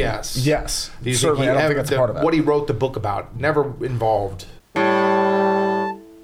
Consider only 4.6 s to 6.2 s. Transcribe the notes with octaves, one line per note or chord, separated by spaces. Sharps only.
A2 G3 A5